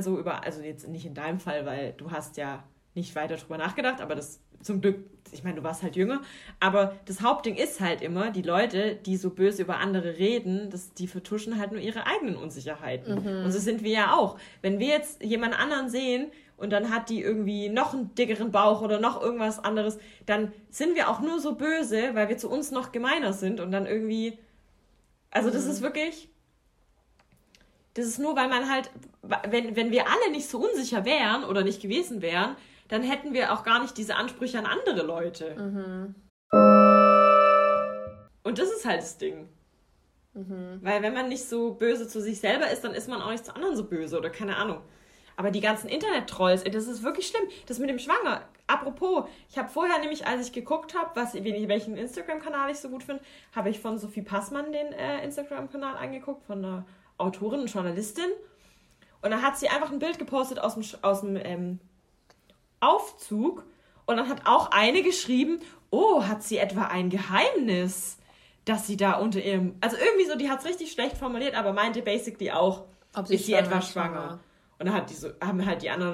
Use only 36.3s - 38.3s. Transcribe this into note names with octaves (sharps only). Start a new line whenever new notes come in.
G#3 C5 D5 D#5 E6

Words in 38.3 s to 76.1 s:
Und das ist halt das Ding. Mhm. Weil wenn man nicht so böse zu sich selber ist, dann ist man auch nicht zu anderen so böse oder keine Ahnung. Aber die ganzen Internet-Trolls, das ist wirklich schlimm. Das mit dem Schwanger. Apropos, ich habe vorher nämlich, als ich geguckt habe, welchen Instagram-Kanal ich so gut finde, habe ich von Sophie Passmann den äh, Instagram-Kanal angeguckt, von einer Autorin und Journalistin. Und da hat sie einfach ein Bild gepostet aus dem, aus dem ähm, Aufzug und dann hat auch eine geschrieben, oh, hat sie etwa ein Geheimnis, dass sie da unter ihrem, also irgendwie so, die hat es richtig schlecht formuliert, aber meinte basically auch, Ob sie ist sie etwa schwanger? schwanger? Und dann hat die so, haben halt die anderen